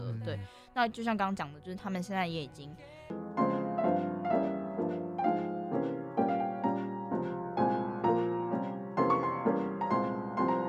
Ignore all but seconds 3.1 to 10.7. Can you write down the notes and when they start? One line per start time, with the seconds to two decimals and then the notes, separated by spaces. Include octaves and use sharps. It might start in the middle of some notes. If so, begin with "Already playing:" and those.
Already playing: F2 E3 G#3
3.37 E2 C#3 F3 G#3 C4 C6
3.78 E5
3.84 G2 F3 C4 F5
4.25 F5
4.30 E2 E3 G3 A#3 C#4 E5
4.77 G2 F3 A#3
5.18 G5
5.24 G#2 F3 G#3 F5
5.71 C3 E3 A#3 C#4
6.17 A#2 G3 A#3 C#4 G5
6.28 F5
6.40 G5
6.63 A#2 G3 C#4 A#5
7.11 C#2 C3 F3
7.57 C2 A#2 G#3 C4 G#5
8.03 A#2 F3 A#3 A#5
8.51 C3 G3 C#4
8.97 F2 C3 E3 A#3 C#4 C6
9.10 C#6
9.23 C6
9.44 E2 E3 G3 A#3 C#4
9.81 A#5
9.90 C2 A#2 G#3 C4 C6
10.37 C2 C3 F3 C4 C6
10.48 A#5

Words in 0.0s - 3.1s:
嗯，对，，那就像刚刚讲的，就是他们现在也已经